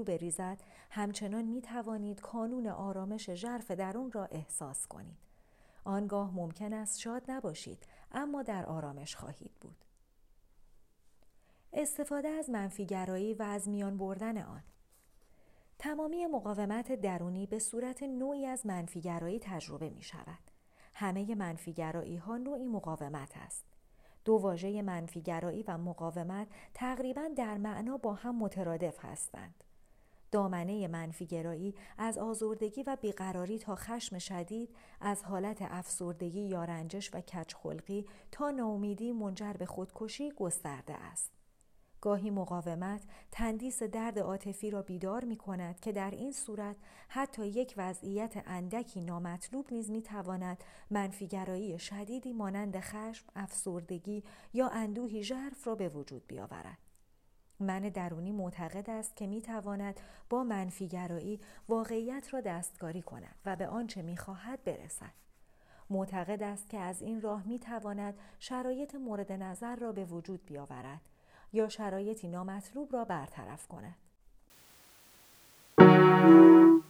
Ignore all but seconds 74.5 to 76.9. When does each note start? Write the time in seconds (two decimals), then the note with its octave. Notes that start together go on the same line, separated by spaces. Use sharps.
75.78 D#3 F#3
76.23 E4